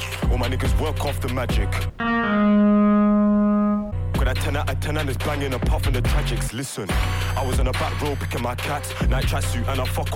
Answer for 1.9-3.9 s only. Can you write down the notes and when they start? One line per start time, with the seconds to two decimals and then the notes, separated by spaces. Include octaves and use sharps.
2.00 A#3
2.23 G#3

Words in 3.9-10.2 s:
Got a 10 out of 10 and it's banging apart from the tragics. Listen, I was on the back row picking my cats, night tracksuit and I fuck